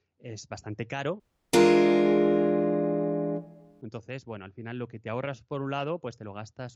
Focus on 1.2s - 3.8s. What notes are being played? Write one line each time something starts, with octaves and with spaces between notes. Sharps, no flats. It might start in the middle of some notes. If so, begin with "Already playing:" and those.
E3 G#3 D4 F4 G#4 A#4